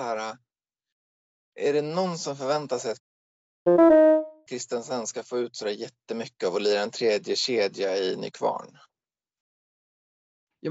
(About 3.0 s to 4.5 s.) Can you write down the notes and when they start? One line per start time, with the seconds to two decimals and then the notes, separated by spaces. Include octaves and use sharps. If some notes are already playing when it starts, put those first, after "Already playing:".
3.66 F3
3.78 E4
3.90 D#4